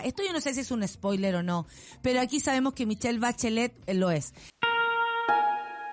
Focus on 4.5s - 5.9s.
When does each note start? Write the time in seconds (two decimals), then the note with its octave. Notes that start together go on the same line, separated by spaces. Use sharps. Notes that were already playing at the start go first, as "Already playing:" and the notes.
4.63 A#4
5.28 G#5